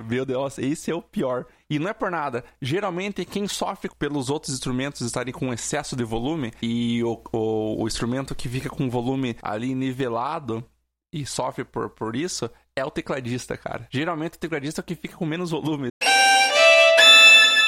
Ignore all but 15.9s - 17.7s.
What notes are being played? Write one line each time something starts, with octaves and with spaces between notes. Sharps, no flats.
G5 F7
D5 E5
E6 A6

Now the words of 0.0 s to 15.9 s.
Meu Deus, esse é o pior. E não é por nada. Geralmente, quem sofre pelos outros instrumentos estarem com excesso de volume e o, o, o instrumento que fica com volume ali nivelado e sofre por, por isso é o tecladista, cara. Geralmente o tecladista é o que fica com menos volume.